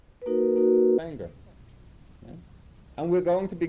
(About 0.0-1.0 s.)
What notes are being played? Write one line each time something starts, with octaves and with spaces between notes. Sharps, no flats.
B4
A#3 D#4 F#4 A#4
A#3 D#4 F#4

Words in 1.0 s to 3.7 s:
anger. Right? And we're going to be